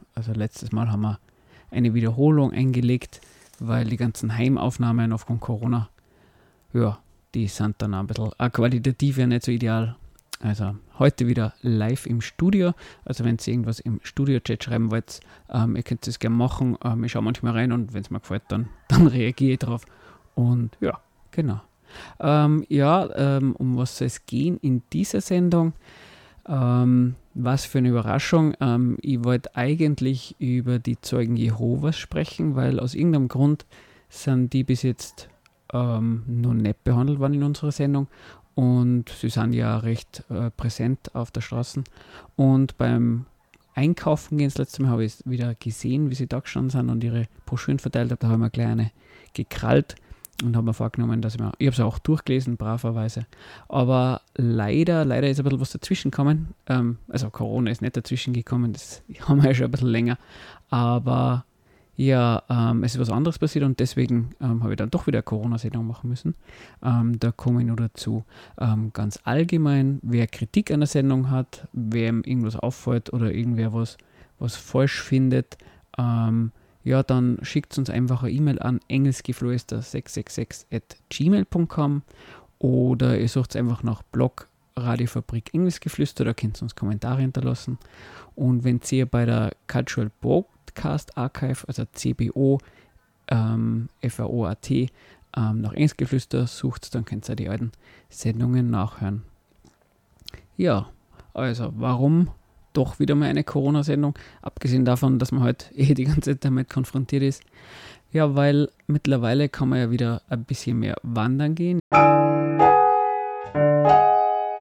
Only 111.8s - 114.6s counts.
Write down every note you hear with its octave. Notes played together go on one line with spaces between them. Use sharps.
D3 E3 G#5 D#6 E6 D7
G#4 B4 F#5 A5
D3
G#4 D#5 F#5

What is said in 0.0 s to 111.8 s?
Also letztes Mal haben wir eine Wiederholung eingelegt, weil die ganzen Heimaufnahmen aufgrund Corona ja, die sind dann ein bisschen auch qualitativ ja nicht so ideal. Also heute wieder live im Studio. Also wenn ihr irgendwas im Studio-Chat schreiben wollt, ähm, ihr könnt es gerne machen. Ähm, ich schaue manchmal rein und wenn es mir gefällt, dann, dann reagiere ich drauf. Und ja, genau. Ähm, ja, ähm, um was soll es gehen in dieser Sendung? Ähm, was für eine Überraschung. Ähm, ich wollte eigentlich über die Zeugen Jehovas sprechen, weil aus irgendeinem Grund sind die bis jetzt ähm, noch nicht behandelt worden in unserer Sendung. Und sie sind ja recht äh, präsent auf der Straße. Und beim Einkaufen gehen das letzte Mal habe ich wieder gesehen, wie sie da gestanden sind und ihre Broschüren verteilt haben. Da haben wir gleich eine gekrallt und habe mir vorgenommen, dass ich mir, ich habe es auch durchgelesen, braverweise. Aber leider, leider ist ein bisschen was dazwischen gekommen. Ähm, also Corona ist nicht dazwischen gekommen, das haben wir ja schon ein bisschen länger. Aber ja, ähm, es ist was anderes passiert und deswegen ähm, habe ich dann doch wieder Corona-Sendung machen müssen. Ähm, da komme ich nur dazu. Ähm, ganz allgemein, wer Kritik an der Sendung hat, wem irgendwas auffällt oder irgendwer was, was falsch findet, ähm, ja, dann schickt uns einfach eine E-Mail an engelsgeflüster666 at gmail.com oder ihr sucht einfach nach Blog Radiofabrik Engelsgeflüster, da könnt ihr uns Kommentare hinterlassen. Und wenn ihr bei der Cultural Book Podcast Archive, also CBO, ähm, FAOAT, ähm, nach Engelsgeflüster sucht, dann könnt ihr die alten Sendungen nachhören. Ja, also warum doch wieder mal eine Corona-Sendung? Abgesehen davon, dass man halt eh die ganze Zeit damit konfrontiert ist. Ja, weil mittlerweile kann man ja wieder ein bisschen mehr wandern gehen.